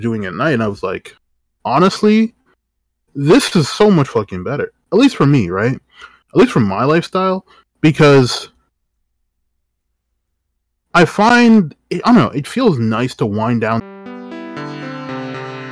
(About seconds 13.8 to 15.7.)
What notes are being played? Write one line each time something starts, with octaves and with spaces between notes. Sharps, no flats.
G3
B3
E4
D3
C4
C3
C3